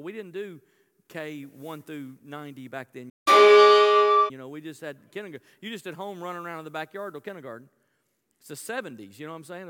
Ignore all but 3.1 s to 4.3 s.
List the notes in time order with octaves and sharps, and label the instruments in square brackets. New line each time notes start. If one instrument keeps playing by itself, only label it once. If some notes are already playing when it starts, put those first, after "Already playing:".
[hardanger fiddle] G#3 [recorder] D6